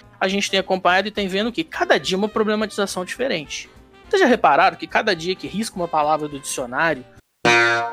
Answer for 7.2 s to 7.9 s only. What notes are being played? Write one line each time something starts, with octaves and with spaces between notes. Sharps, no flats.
A#2